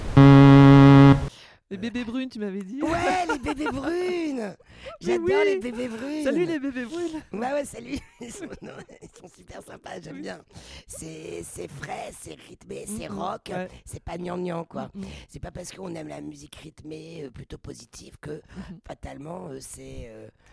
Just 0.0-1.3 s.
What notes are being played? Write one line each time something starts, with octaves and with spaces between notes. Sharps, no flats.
C#3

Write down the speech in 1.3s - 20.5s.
Les bébés brunes, tu m'avais dit. Ouais, les bébés brunes J'adore oui. les bébés brunes Salut les bébés brunes. Ouais, ouais, salut Ils sont, non, ils sont super sympas, j'aime bien. C'est c'est frais, c'est rythmé, c'est rock. Ouais. C'est pas gnangnan, quoi. C'est pas parce qu'on aime la musique rythmée, euh, plutôt positive, que fatalement euh, c'est euh,